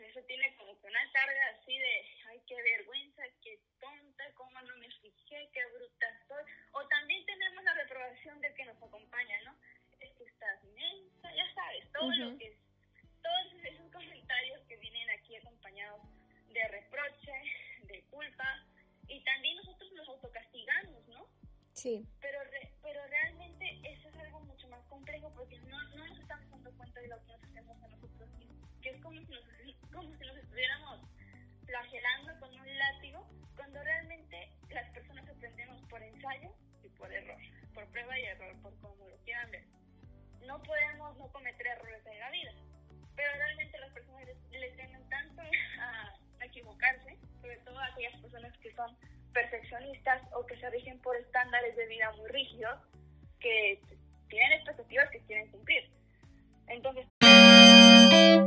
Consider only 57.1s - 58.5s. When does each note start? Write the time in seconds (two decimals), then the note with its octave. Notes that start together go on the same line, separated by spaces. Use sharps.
57.23 G3 A#3 C#5 D6 G6 D#7
58.12 E4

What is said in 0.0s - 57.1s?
eso tiene como que una carga así de, ay, qué vergüenza, qué tonta, cómo no me fijé, qué bruta soy. O también tenemos la reprobación del que nos acompaña, ¿no? Es que estás inmensa, ya sabes, todo lo que Entonces